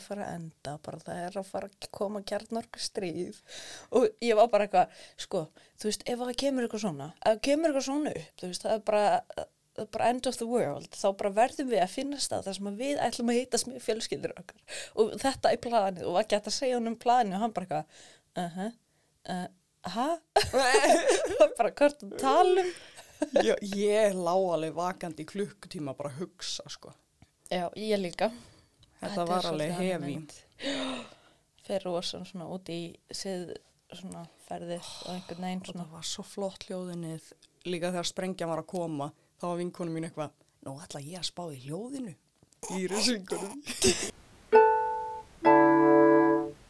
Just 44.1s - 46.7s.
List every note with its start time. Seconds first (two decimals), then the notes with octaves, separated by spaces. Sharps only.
44.52 A4 B4 A5
45.45 D3 E4 E5 A5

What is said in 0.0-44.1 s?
fara að enda, bara það er að fara að koma kjarnorku stríð og ég var bara eitthvað, sko, þú veist, ef það kemur eitthvað svona, ef það kemur eitthvað svona upp, þú veist, það er bara, bara end of the world, þá bara verðum við að finna stað þar sem að við ætlum að hittast með fjölskyldur okkar og þetta er planið og var gett að segja hann um planið og hann bara eitthvað, uh -huh, uh, ha? bara hvort að um? Já, ég lá alveg vakandi í klukkutíma bara að hugsa, sko. Já, ég líka. Þetta er var alveg mynd. Fer rosan svona út í sið svona ferðið og einhvern veginn Og svona. það var svo flott hljóðinnið. Líka þegar sprengjan var að koma, þá var vinkonum mín eitthvað, nú ætla ég að spá í hljóðinu. Í risingunum.